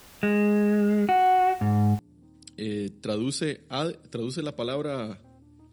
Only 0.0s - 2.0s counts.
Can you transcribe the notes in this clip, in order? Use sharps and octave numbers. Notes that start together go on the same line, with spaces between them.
G#3
F#4
G#2